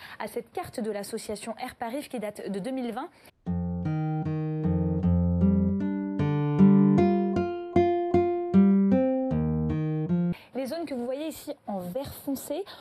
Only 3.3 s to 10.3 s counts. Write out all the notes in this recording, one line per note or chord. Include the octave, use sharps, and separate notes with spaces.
F2
D#3
D#3
F2
F2
G3
D4
D3
G3
F4
F4
F4
F4
G3
C4
D#2
D#3
F3